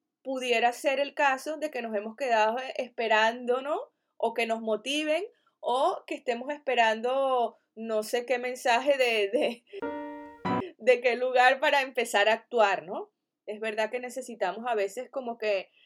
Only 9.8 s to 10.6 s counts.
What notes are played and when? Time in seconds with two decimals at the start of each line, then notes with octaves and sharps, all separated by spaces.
9.82 D4 A#4
10.45 A#1 F#2 F#3 B3 B5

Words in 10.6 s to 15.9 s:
de, qué lugar para empezar a actuar, ¿no? Es verdad que necesitamos a veces como que